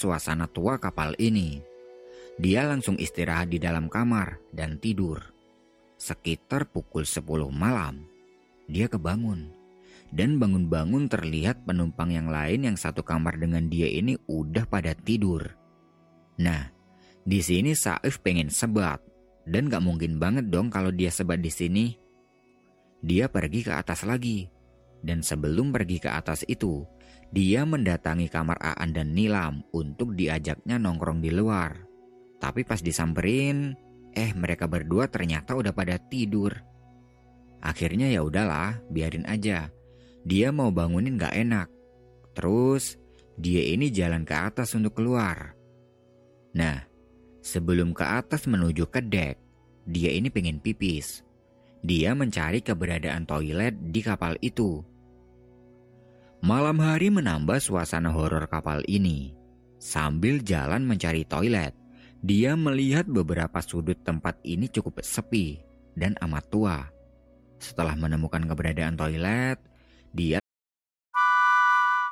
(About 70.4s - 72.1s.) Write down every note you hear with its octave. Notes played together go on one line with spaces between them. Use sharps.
B5 D6 F#6